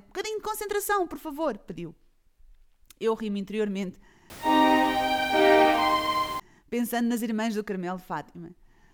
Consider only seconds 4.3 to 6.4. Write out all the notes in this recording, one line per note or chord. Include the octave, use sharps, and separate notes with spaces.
C4 D#4 G4 A#5
G5
A#3 D#4 G4
C6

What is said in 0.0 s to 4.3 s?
Um bocadinho de concentração, por favor, pediu. Eu ri-me interiormente,